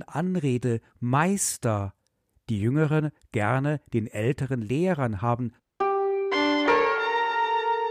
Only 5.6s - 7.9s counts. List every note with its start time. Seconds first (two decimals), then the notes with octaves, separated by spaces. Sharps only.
5.80 G4
6.32 D4 C6
6.67 A4 A#4 C#5
7.00 A#5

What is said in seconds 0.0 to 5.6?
Anrede Meister, die Jüngeren gerne den älteren Lehrern haben